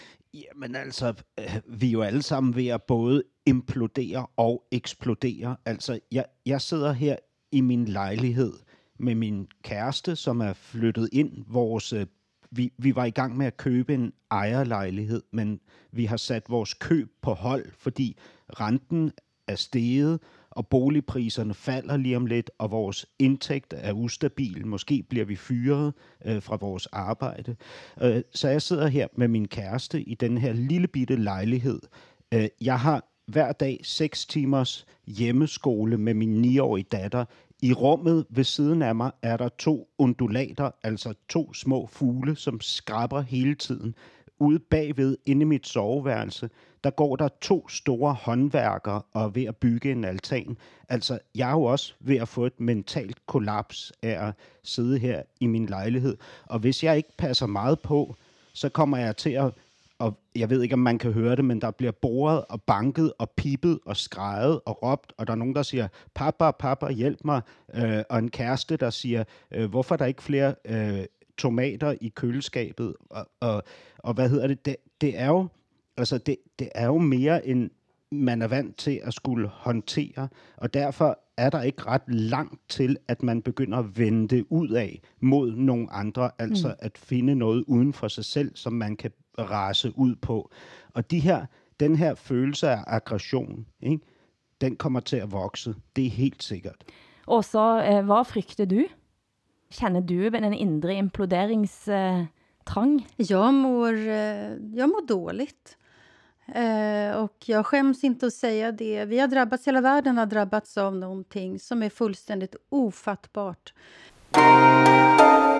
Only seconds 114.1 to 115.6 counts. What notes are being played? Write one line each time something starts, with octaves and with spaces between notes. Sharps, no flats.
C3 F#3 D#4 A#4 C6
G4
C#4 A4 D#5 F5